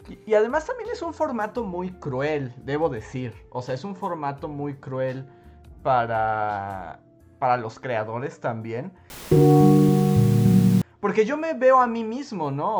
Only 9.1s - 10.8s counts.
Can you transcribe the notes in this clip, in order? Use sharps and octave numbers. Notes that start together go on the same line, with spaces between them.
D3 F#4 A#4
G3
D3
A#2
F#3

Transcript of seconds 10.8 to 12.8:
Porque yo me veo a mí mismo, ¿no?